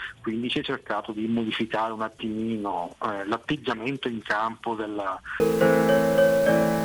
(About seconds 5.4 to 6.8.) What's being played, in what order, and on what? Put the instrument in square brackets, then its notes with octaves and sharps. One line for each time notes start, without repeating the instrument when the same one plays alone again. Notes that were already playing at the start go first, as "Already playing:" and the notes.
Already playing: [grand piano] E3 A3 C4 [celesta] A4 A#4
[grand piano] E3 A3 C4 [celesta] C5
[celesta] C#5
C#5
[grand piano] E3 A3 C4 [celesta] D5